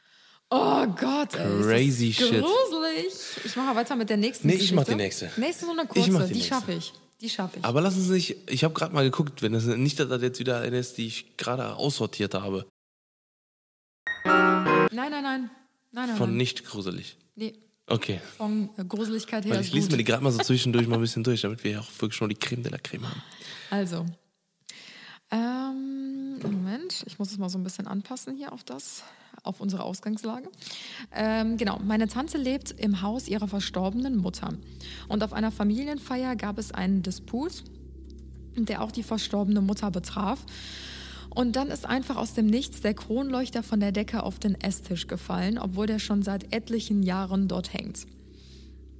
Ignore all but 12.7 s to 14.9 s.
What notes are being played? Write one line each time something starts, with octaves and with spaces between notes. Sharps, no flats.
A#6
F#3 D#4 G4 E6 F6
D#3 F#3 B3 C6 D#7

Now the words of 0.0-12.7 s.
oh Gott, ey, Crazy ist das shit. gruselig. Ich mache weiter mit der nächsten. Nee, ich mach Geschichte. die nächste. Nächste so eine kurze, die, die schaffe ich. Die schaffe ich. Aber lass uns nicht, ich habe gerade mal geguckt, wenn das nicht, dass das jetzt wieder eine ist, die ich gerade aussortiert habe.